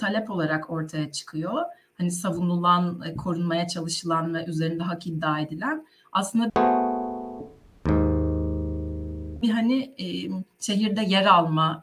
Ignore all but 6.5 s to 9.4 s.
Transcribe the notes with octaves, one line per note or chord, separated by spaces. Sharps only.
A3 B3 F#4 G#4 C5
D#2 G#2